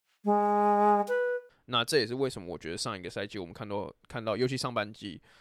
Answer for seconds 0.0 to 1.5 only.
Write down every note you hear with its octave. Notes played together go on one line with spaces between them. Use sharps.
G#3
B4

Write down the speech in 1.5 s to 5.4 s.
那这也是为什么我觉得上一个赛季我们看到看到，尤其上半季，